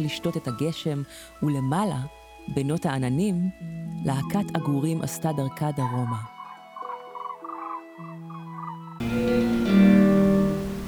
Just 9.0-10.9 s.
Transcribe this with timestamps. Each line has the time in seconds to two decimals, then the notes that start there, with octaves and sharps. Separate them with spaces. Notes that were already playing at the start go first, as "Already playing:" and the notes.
Already playing: A#2 F3 A#3
9.09 B3
9.27 B3
9.41 C4
9.53 C#4
9.65 D#2 D#3 G3 D4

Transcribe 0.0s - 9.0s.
לשתות את הגשם, ולמעלה, בינות העננים, להקת עגורים עשתה דרכה דרומה.